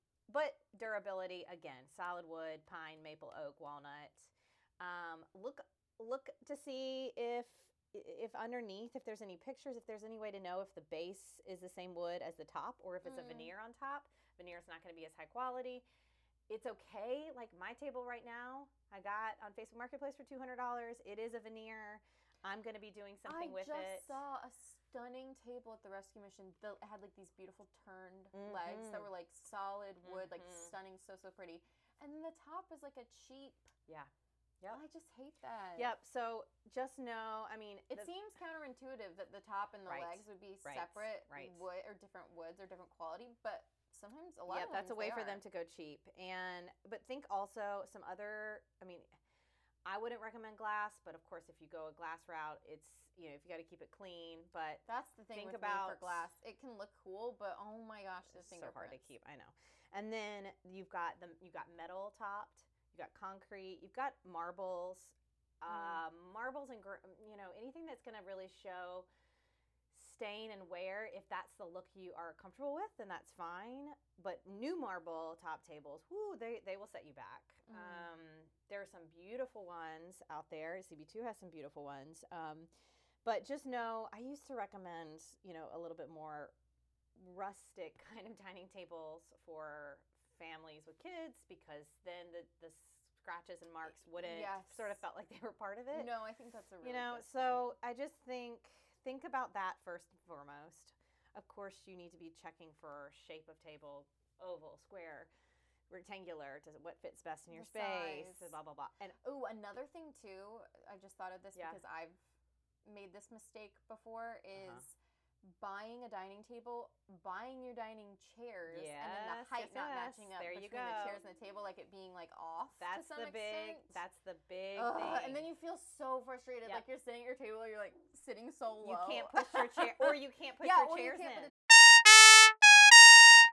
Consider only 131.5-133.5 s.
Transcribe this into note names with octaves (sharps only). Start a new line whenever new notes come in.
A#5
A4
G#5
A#5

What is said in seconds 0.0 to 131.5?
but durability again: solid wood, pine, maple, oak, walnut. Um, look look to see if if underneath if there's any pictures if there's any way to know if the base is the same wood as the top or if it's a Mm. veneer on top veneer is not going to be as high quality it's okay like my table right now i got on facebook marketplace for $200 it is a veneer i'm going to be doing something I with it. I just saw a stunning table at the rescue mission. that had like these beautiful turned legs that Mhm. were like solid wood, like Mhm. stunning, so so pretty. And then the top is like a cheap. yeah Yep. I just hate that. Yep. So just know, I mean, It the- seems counterintuitive that the top and the Right, legs would be right, separate right. wood or different woods or different quality, but sometimes a lot Yep, of that's a way for them to go cheap. And but think also some other. I mean, I wouldn't recommend glass, but of course, if you go a glass route, it's you know if you got to keep it clean. But That's the thing think with me for about- glass. It can look cool, but oh my gosh, the it's so hard to keep. I know. And then you've got the you got metal topped. You got concrete. You've got marbles. Uh, marbles and you know anything that's going to really show stain and wear if that's the look you are comfortable with then that's fine but new marble top tables whoo, they, they will set you back Mm. um, there are some beautiful ones out there cb2 has some beautiful ones um, but just know i used to recommend you know a little bit more rustic kind of dining tables for families with kids because then the, the scratches and marks wouldn't Yes. sort of felt like they were part of it No, I think that's a really you know so i just think think about that first and foremost of course you need to be checking for shape of table oval square rectangular does what fits best in your The space size. blah blah blah and Oh, another thing too. I just thought of this Yeah. because I've made this mistake before. Is Uh-huh. Buying a dining table, buying your dining chairs, and then Yes, the height yes, not yes. matching up There you between the chairs and the table, like it being like off. that's the big extent. that's the big Ugh, thing and then you feel so frustrated, Yep. like you're sitting at your table, you're like sitting so low. you can't push your chair or you can't put yeah, your chairs you can't in